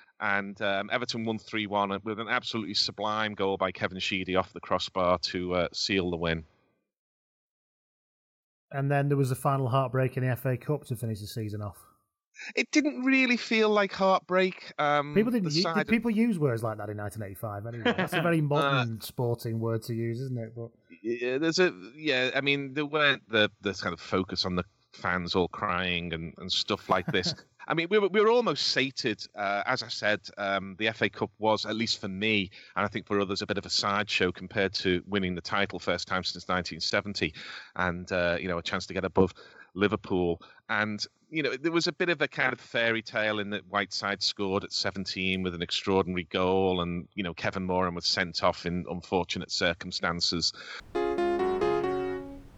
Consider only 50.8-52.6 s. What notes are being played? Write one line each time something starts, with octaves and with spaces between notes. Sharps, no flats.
C#4 F4 G#4
G#3 F4
F#2 F#4
C#3 F4 G#4
C#4 F#4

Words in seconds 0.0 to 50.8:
and um, Everton won 3 1 with an absolutely sublime goal by Kevin Sheedy off the crossbar to uh, seal the win. And then there was the final heartbreak in the FA Cup to finish the season off. It didn't really feel like heartbreak. Um, People didn't. the u- did people use words like that in 1985? Anyway, that's a very modern sporting word to use, isn't it? But yeah, there's a yeah. I mean, there weren't the the kind of focus on the fans all crying and, and stuff like this. I mean, we were we were almost sated. Uh, as I said, um, the FA Cup was at least for me, and I think for others, a bit of a sideshow compared to winning the title first time since 1970, and uh, you know a chance to get above Liverpool. And you know, there was a bit of a kind of fairy tale in that Whiteside scored at 17 with an extraordinary goal, and you know Kevin Moran was sent off in unfortunate circumstances